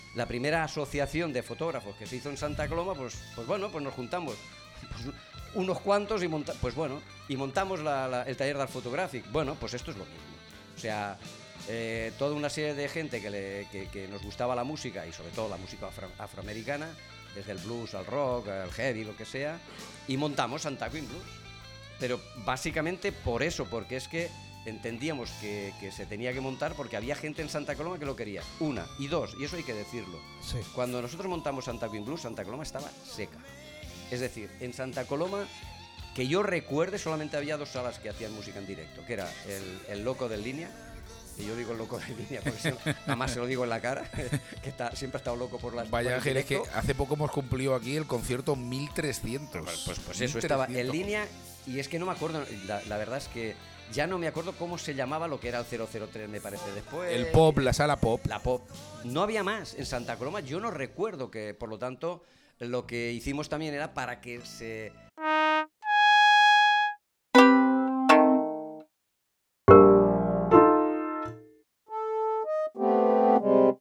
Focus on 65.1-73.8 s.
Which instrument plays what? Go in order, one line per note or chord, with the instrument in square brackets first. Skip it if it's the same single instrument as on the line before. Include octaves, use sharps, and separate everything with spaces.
[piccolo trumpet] D#4
G#5
[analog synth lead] C4 [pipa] G4 B4
[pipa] D#3 A3
[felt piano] A#1 F3 G3 [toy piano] G4 A#4
[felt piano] D#4 F4 A4
[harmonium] A4
D#5
A3 B3 C4 G4
C3 G3 G#3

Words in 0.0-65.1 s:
la primera asociación de fotógrafos que se hizo en Santa Coloma, pues, pues bueno, pues nos juntamos pues, unos cuantos y monta pues bueno, y montamos la- el taller de Photographic. Bueno, pues esto es lo mismo. O sea, eh, toda una serie de gente que- que nos gustaba la música y sobre todo la música afro- afroamericana, desde el blues al rock, al heavy, lo que sea, y montamos Santa Queen Blues. Pero básicamente por eso, porque es que entendíamos que, que se tenía que montar porque había gente en Santa Coloma que lo quería. Una. Y dos, y eso hay que decirlo. Sí. Cuando nosotros montamos Santa Queen Blues, Santa Coloma estaba seca. Es decir, en Santa Coloma, que yo recuerde, solamente había dos salas que hacían música en directo, que era el, el Loco del Línea, y yo digo el Loco del Línea porque si- además se lo digo en la cara, que está, siempre ha estado loco por las Vaya el Ángel, es que hace poco hemos cumplido aquí el concierto 1300. Pues, pues, pues eso, estaba en 1300. línea y es que no me acuerdo, la, la verdad es que ya no me acuerdo cómo se llamaba lo que era el 003, me parece, después. El pop, la sala pop. La pop. No había más en Santa Coloma. Yo no recuerdo que, por lo tanto, lo que hicimos también era para que se